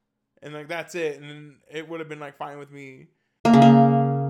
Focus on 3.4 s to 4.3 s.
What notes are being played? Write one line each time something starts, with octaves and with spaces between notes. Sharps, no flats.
A#3
C#3
A#3